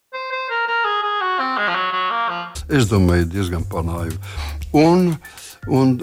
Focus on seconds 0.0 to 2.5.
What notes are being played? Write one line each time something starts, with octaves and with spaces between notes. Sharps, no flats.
C5
C5
A#4
A#4
G#4
G#4
F#4
C4
G#3
F3
F#3
F#3
A#3
F3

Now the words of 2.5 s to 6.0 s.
es domāju, ir diezgan panāju. Un, un,